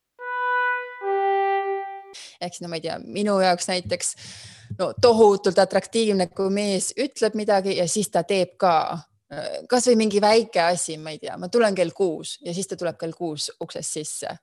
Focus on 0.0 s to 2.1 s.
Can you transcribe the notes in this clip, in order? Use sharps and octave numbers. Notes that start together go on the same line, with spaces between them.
B4
G4